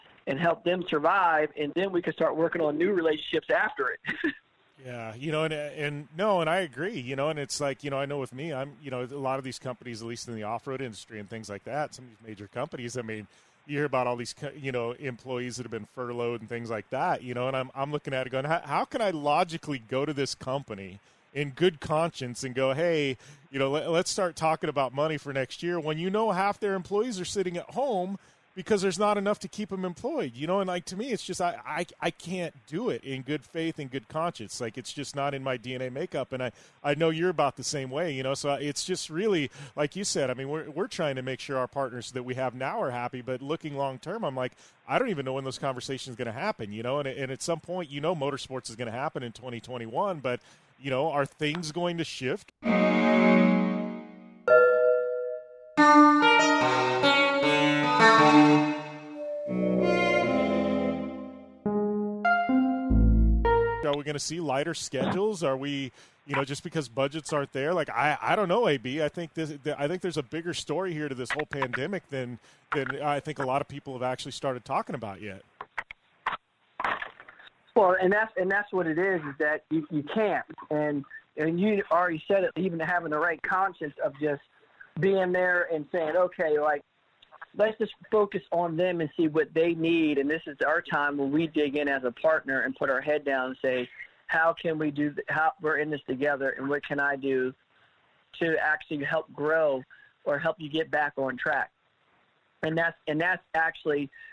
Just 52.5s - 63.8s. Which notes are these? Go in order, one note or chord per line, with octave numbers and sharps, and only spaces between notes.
F#3 G#3 A#3 D#4
B4 D#5
D4
A#4
D#5
B2
C#4
D3
B3
A3
D3
D5
B1 F#3
F4
E2 G#3 C4
G#3
F5
C4
A1
A#4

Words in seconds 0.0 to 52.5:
and help them survive and then we can start working on new relationships after it. Yeah, you know, and and no, and I agree. You know, and it's like you know, I know with me, I'm you know, a lot of these companies, at least in the off-road industry and things like that, some of these major companies. I mean, you hear about all these you know employees that have been furloughed and things like that. You know, and I'm I'm looking at it going, how, how can I logically go to this company? In good conscience, and go, hey, you know, let, let's start talking about money for next year. When you know half their employees are sitting at home because there's not enough to keep them employed, you know. And like to me, it's just I, I I can't do it in good faith and good conscience. Like it's just not in my DNA makeup, and I I know you're about the same way, you know. So it's just really like you said. I mean, we're we're trying to make sure our partners that we have now are happy, but looking long term, I'm like I don't even know when those conversations going to happen, you know. And and at some point, you know, motorsports is going to happen in 2021, but you know, are things going to shift?